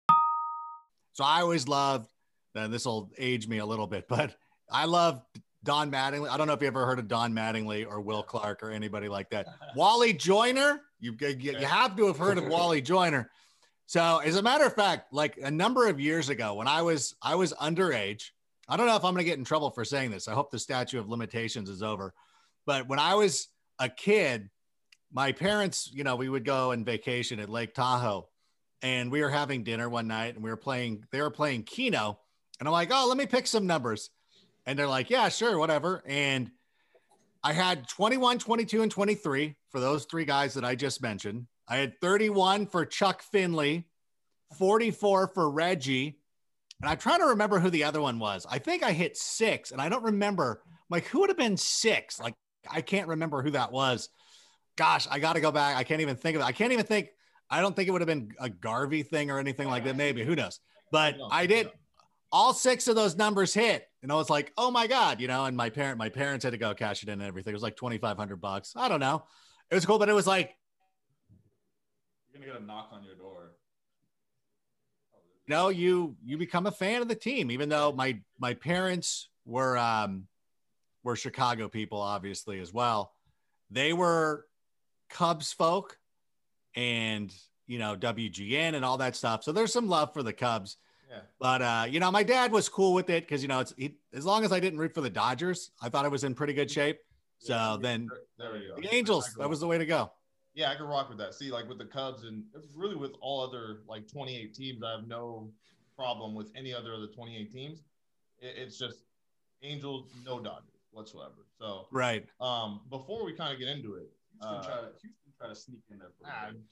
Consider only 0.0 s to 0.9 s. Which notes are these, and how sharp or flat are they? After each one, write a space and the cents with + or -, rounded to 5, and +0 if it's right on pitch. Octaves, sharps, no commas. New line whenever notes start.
A#5 +0 D#6 +0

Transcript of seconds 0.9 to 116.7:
So I always loved. Uh, this will age me a little bit, but I love Don Mattingly. I don't know if you ever heard of Don Mattingly or Will Clark or anybody like that. Wally Joyner, you you, you have to have heard of Wally Joyner. So, as a matter of fact, like a number of years ago, when I was I was underage, I don't know if I'm going to get in trouble for saying this. I hope the statute of limitations is over. But when I was a kid, my parents, you know, we would go and vacation at Lake Tahoe, and we were having dinner one night, and we were playing. They were playing Keno, and I'm like, "Oh, let me pick some numbers," and they're like, "Yeah, sure, whatever." And I had 21, 22, and 23 for those three guys that I just mentioned. I had 31 for Chuck Finley, 44 for Reggie, and I'm trying to remember who the other one was. I think I hit six, and I don't remember. Like, who would have been six? Like, I can't remember who that was. Gosh, I got to go back. I can't even think of it. I can't even think. I don't think it would have been a Garvey thing or anything like that. Maybe who knows? But I did. All six of those numbers hit, and I was like, "Oh my god!" You know. And my parent, my parents had to go cash it in and everything. It was like twenty five hundred bucks. I don't know. It was cool, but it was like You're gonna get a knock on your door. you know you you become a fan of the team even though my my parents were um were Chicago people, obviously, as well. They were Cubs folk and, you know, WGN and all that stuff. So there's some love for the Cubs. Yeah. But, uh, you know, my dad was cool with it because, you know, it's he, as long as I didn't root for the Dodgers, I thought I was in pretty good shape. So Yeah, then there we go. the Angels, that was the way to go. Yeah, I can rock with that. See, like with the Cubs and really with all other like 28 teams, I have no problem with any other of the 28 teams. It, it's just Angels, no Dodgers whatsoever. So, Right. um, before we kind of get into it, Houston Uh, try to Houston try to sneak in there. For I a bit.